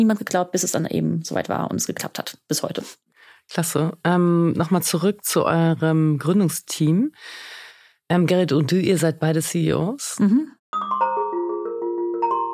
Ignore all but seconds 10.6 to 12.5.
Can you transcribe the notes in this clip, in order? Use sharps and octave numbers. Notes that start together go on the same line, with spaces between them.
D#6
D6
C6
C5 A#5
G#4
F4
G#4
A#4
F4
F4
A#4
A#5
G4 C6